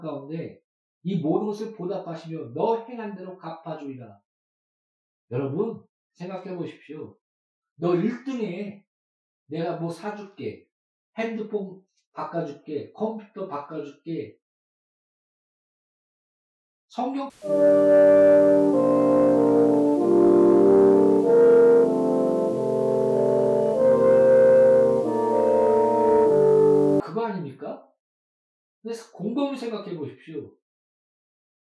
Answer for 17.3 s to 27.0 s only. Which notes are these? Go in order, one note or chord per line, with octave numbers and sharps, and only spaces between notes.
D#3 G3 D4 D5
C3 F3 A#3 D4 C5
A#4
A4
C3 G3 A#3 D4 F4
G4
A4
G2 D3 F3 A3 C4 A#4
C5
C3 D#3 A3
D5
F2 C3 D#3 A#3 C5
A#2 A3 D#4 D5
C5
A4
D3 G3 D4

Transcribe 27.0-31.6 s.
그거 아닙니까? 그래서 곰곰이 생각해 보십시오.